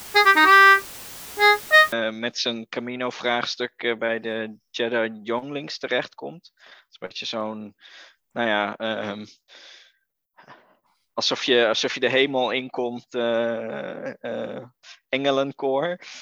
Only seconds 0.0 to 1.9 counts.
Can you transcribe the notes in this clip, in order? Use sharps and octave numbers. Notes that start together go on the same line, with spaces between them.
G#4
G4
D#4
G4
G#4
D#5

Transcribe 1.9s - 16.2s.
met zijn Camino-vraagstuk bij de Jedi Younglings terechtkomt. Dat is een beetje zo'n nou ja, um, alsof, je, alsof je de hemel inkomt, uh, uh, engelenkoor.